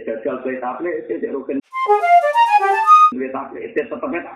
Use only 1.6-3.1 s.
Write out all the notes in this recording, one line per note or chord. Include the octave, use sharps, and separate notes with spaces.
C6
G#4
F5
D5
A#5
G#5
G4
A5
D#6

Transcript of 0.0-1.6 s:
gagal duwe tablet, ya rugen